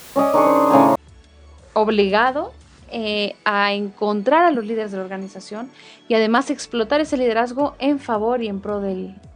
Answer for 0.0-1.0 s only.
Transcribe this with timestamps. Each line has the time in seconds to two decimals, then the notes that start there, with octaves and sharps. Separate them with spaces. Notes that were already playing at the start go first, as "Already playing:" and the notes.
0.16 C#4 D5 D#5 G#5
0.34 D#3 D4 G#4 C#6
0.46 C5
0.70 A2 C#3 G#5 A#5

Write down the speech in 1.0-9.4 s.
obligado eh, a encontrar a los líderes de la organización y además explotar ese liderazgo en favor y en pro del-